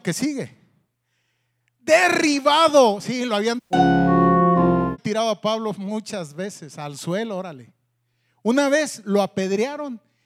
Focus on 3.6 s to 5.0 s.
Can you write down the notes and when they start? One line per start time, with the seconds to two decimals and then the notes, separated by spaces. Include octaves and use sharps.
3.73 C#2 F3 F#5
4.06 F#4
4.56 C2 F4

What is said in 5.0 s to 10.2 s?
tirado a Pablo muchas veces al suelo, órale. Una vez lo apedrearon